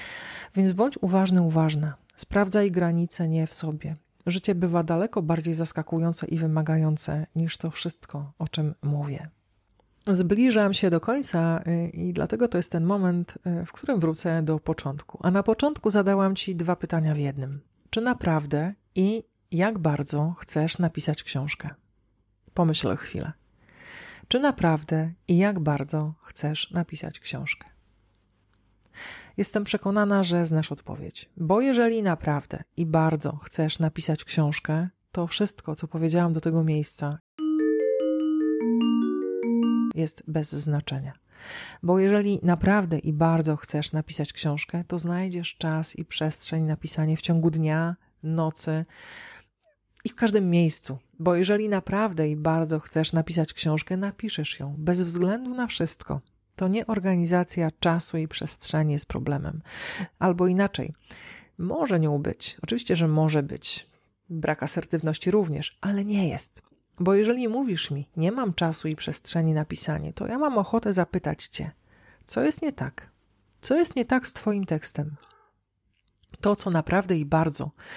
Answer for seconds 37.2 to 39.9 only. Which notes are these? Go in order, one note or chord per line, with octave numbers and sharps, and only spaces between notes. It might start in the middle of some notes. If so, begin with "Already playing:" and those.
D#4
A4
C5
D#4
D#4
A4
A#3
D4
F#4
A#4
A#3
D4